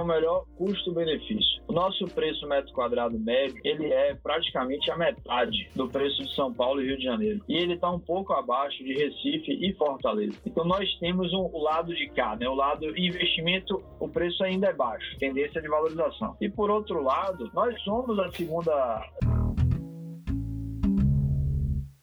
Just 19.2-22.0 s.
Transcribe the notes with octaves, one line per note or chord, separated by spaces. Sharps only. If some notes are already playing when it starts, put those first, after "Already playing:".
D#1 A#2
E2 B2
E3 C#4
A1 C#4
G3 C#4
E1 C#2